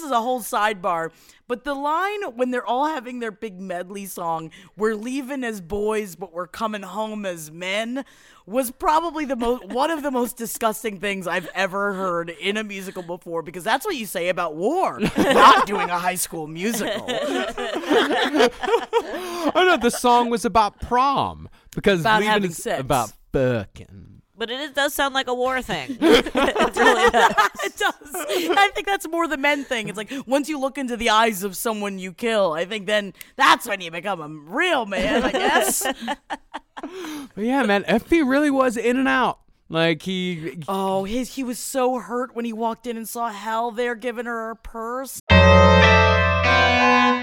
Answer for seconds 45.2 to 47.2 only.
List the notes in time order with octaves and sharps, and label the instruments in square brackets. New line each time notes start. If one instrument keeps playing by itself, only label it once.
[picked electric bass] F2 [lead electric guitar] F#3 [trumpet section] A4 D#5 [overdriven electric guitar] C5
[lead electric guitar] D5 E5
[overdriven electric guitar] B3 [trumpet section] C4 F4 G5
[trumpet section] B4 G#5 C6